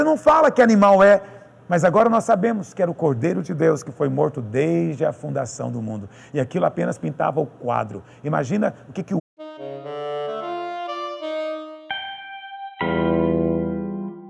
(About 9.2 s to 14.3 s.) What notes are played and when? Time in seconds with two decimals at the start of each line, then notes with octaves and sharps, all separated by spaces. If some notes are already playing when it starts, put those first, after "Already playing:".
9.39 D#4
9.59 C#3
9.84 D3
10.28 A3
10.42 F4
10.88 D5
11.22 D#4
11.91 G5
12.81 E2 G3 F4 B5